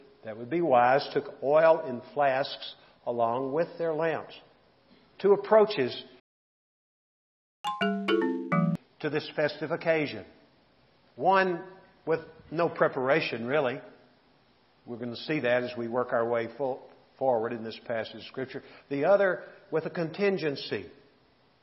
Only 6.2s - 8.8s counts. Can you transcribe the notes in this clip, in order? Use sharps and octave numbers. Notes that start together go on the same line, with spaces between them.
G#5 C6
G3 G#4
E4 F4 G#4 A4
C4
E3 F#3 A3